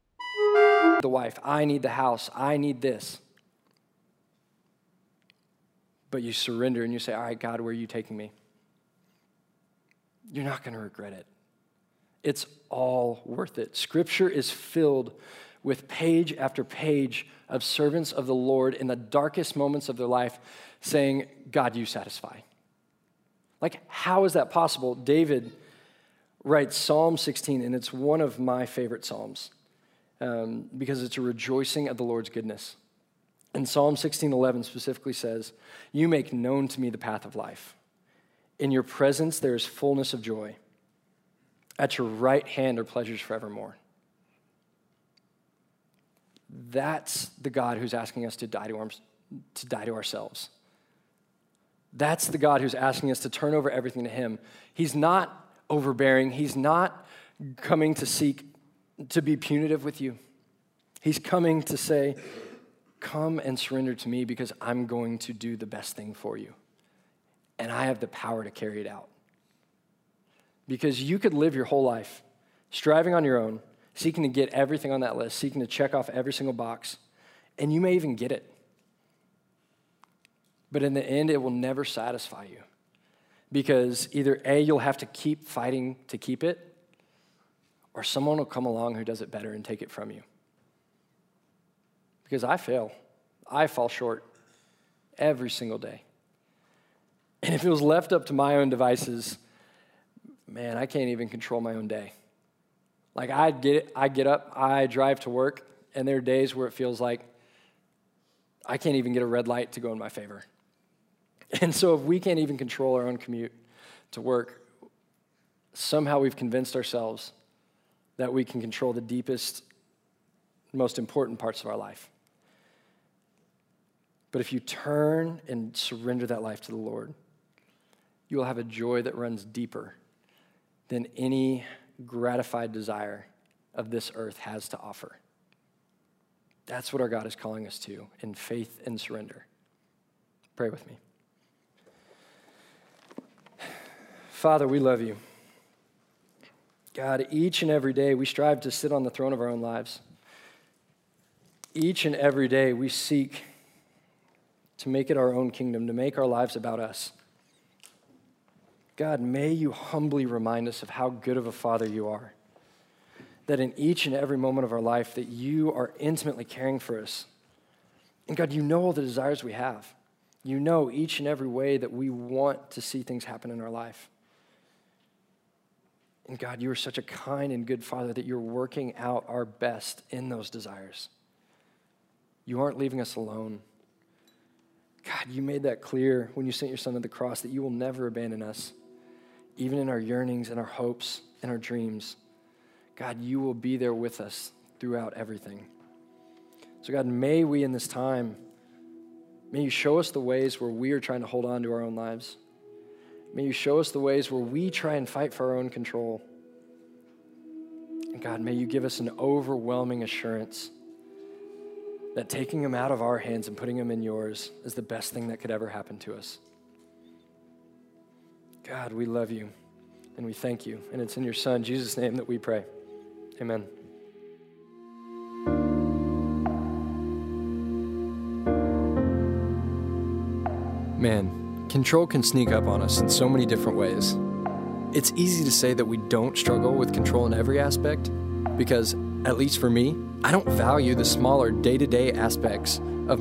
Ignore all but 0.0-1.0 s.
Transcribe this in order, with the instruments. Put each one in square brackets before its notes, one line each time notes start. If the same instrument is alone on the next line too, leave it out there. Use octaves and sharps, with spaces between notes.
[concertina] B5
[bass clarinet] G#4
[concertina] G4 F5
[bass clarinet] E4